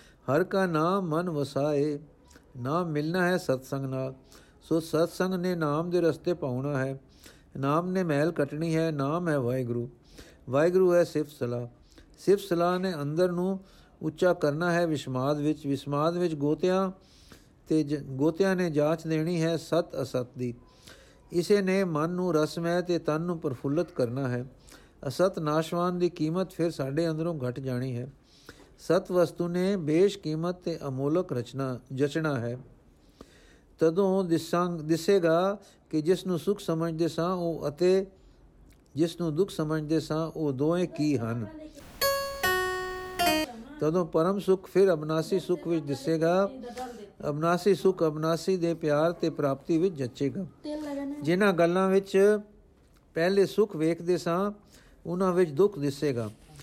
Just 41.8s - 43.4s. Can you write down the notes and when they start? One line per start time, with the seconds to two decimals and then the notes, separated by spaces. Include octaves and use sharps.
42.02 C#5
42.44 F#4
43.19 F4
43.26 D#4